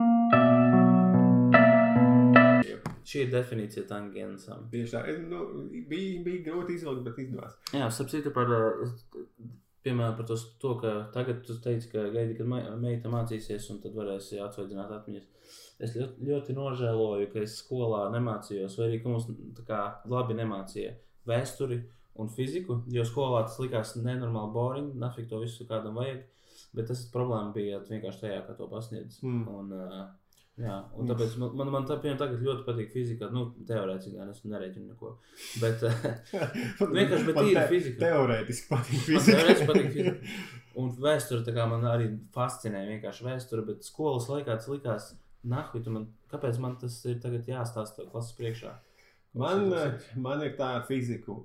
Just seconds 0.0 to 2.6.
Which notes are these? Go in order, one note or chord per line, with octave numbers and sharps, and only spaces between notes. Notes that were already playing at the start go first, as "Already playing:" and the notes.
Already playing: A#3
B2 D5 E5
F#3
B2
A#3 D5 E5
B2
B3 D5 E5